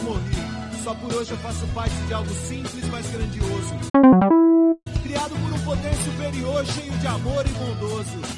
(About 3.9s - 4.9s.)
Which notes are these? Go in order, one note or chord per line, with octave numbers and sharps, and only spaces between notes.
C#4
C4
F#3
G3
E4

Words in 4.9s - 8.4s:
Criado por um poder superior, cheio de amor e bondoso.